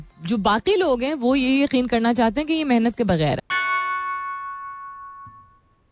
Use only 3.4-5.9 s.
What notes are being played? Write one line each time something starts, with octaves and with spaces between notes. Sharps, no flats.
C#6 F#6 A6 C#7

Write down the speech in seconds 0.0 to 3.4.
जो बाकी लोग हैं, वो ये यकीन करना चाहते हैं कि ये मेहनत के बगैर